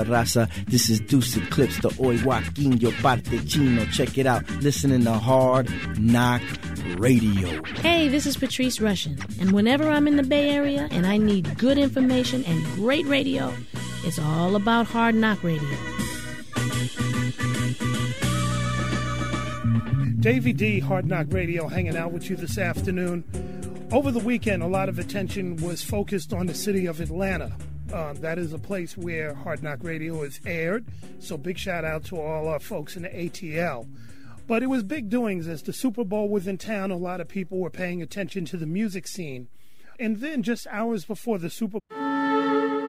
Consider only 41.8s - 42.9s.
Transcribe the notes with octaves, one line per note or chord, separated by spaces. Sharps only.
C#4 A4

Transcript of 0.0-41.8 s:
raza? This is Deuce Eclipse, the Oi Joaquin, yo parte chino. Check it out. Listening to Hard Knock Radio. Hey, this is Patrice Russian, and whenever I'm in the Bay Area and I need good information and great radio, it's all about Hard Knock Radio. Davey D, Hard Knock Radio, hanging out with you this afternoon. Over the weekend, a lot of attention was focused on the city of Atlanta. Uh, that is a place where Hard Knock Radio is aired, so big shout out to all our folks in the ATL. But it was big doings as the Super Bowl was in town. A lot of people were paying attention to the music scene. And then, just hours before the Super